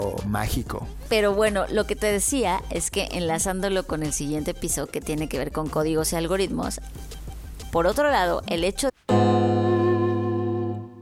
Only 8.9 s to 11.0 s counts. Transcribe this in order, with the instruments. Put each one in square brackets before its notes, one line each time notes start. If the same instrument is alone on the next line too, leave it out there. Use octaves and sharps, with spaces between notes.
[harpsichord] G#2 [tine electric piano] B3 [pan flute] F4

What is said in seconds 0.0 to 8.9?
o mágico. Pero bueno, lo que te decía es que enlazándolo con el siguiente piso que tiene que ver con códigos y algoritmos, por otro lado, el hecho